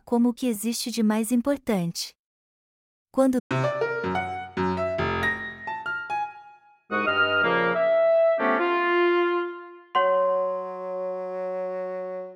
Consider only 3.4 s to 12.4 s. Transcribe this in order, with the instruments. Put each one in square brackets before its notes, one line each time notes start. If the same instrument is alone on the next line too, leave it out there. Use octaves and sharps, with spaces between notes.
[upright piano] C3
D5
A#4
F#2
F#5
F#2
E5
F1
A#6
A5
F6
G#5
[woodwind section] C2 G#2 G#3 F#4 F#5 D#6
G2 D#5 F6
A#2 C#3 F3 A#3
E5
F3 A3 B3 C#4 D4 G4
F4
[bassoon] F#3 [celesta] C#5 F#5 C6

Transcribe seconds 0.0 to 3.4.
como o que existe de mais importante. Quando